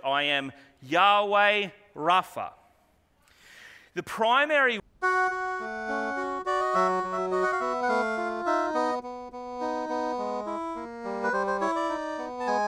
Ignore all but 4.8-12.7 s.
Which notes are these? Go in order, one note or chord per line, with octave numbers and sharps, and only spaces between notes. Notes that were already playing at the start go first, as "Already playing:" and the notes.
F#4 F#5
F#4
A3
C#4
F#4
F#4 D5
D#5
F#3 E5
F#3
E5
F#4 D#5
F#5
F5
B3 E5
F#5
A3 F5
F4
D#4 E5
B3 D#5
B3
B3
D#4
B3
G#3
E4
A#3
G3
B4
G3 C5
C5
E4 C#5
D5
D#4
B3
A5
G#3 G#5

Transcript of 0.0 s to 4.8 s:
I am Yahweh Rapha. The primary